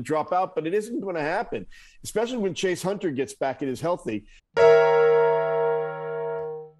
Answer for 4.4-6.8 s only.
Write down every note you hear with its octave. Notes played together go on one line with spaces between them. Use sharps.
D#3 A#4 C#5 E5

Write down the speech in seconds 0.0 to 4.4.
to drop out, but it isn't going to happen, especially when Chase Hunter gets back and is healthy.